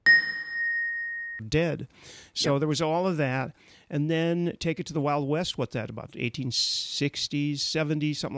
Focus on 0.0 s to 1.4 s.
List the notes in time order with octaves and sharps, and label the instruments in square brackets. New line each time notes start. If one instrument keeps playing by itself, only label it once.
[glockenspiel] A#6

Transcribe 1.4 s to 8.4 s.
dead. So there was all of that. And then take it to the Wild West, what's that, about 1860s, 70s, something